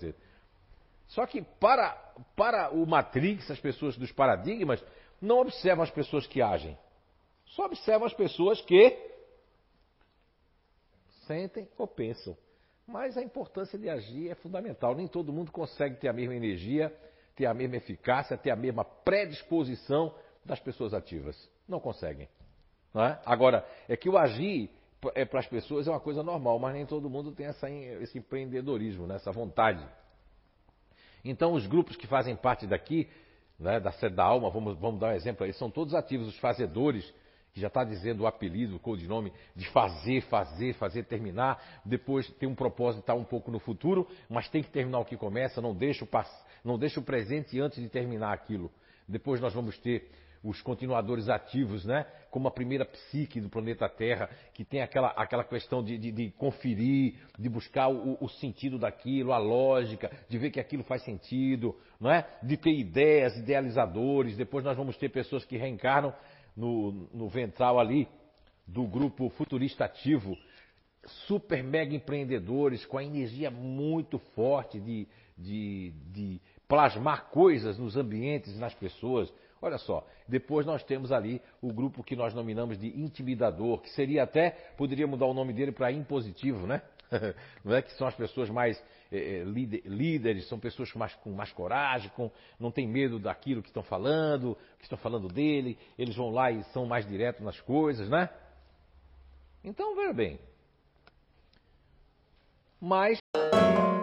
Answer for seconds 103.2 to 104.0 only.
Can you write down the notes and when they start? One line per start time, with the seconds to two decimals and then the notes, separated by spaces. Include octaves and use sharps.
103.35 D#3 A#4
103.52 F2 F#3 G#3 A3 G4 E5 G#6
103.76 D5 D#5 F5 C6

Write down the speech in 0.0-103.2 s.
três. Só que para, para o Matrix, as pessoas dos paradigmas, não observam as pessoas que agem. Só observam as pessoas que sentem ou pensam. Mas a importância de agir é fundamental. Nem todo mundo consegue ter a mesma energia, ter a mesma eficácia, ter a mesma predisposição das pessoas ativas. Não conseguem. Não é? Agora, é que o agir é, para as pessoas é uma coisa normal, mas nem todo mundo tem essa, esse empreendedorismo, né? essa vontade. Então, os grupos que fazem parte daqui, né, da sede alma, vamos, vamos dar um exemplo aí, são todos ativos, os fazedores, que já está dizendo o apelido, o codinome, de fazer, fazer, fazer, terminar. Depois tem um propósito estar um pouco no futuro, mas tem que terminar o que começa, não deixa o, não deixa o presente antes de terminar aquilo. Depois nós vamos ter os continuadores ativos, né? Como a primeira psique do planeta Terra, que tem aquela, aquela questão de, de, de conferir, de buscar o, o, sentido daquilo, a lógica, de ver que aquilo faz sentido, não é? De ter ideias, idealizadores. Depois nós vamos ter pessoas que reencarnam no, no ventral ali do grupo futurista ativo, super mega empreendedores com a energia muito forte de, de, de plasmar coisas nos ambientes, nas pessoas. Olha só, depois nós temos ali o grupo que nós nominamos de intimidador, que seria até, poderia mudar o nome dele para impositivo, né? não é que são as pessoas mais é, líderes, são pessoas com mais, com mais coragem, com, não tem medo daquilo que estão falando, que estão falando dele, eles vão lá e são mais diretos nas coisas, né? Então, veja bem. Mas